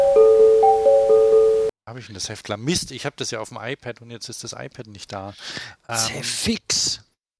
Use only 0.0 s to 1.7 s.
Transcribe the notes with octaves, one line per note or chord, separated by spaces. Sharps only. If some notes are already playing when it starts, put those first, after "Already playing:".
Already playing: C#5 G5
A4
A4
G5
C#5
A4
A4